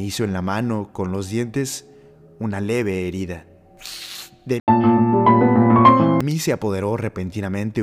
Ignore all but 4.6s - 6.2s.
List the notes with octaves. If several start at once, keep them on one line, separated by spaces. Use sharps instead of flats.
A#2 A5
A#2
A#2
G3
A#2 B5
B3
A#2
A#2
C#6
C4 C6
E3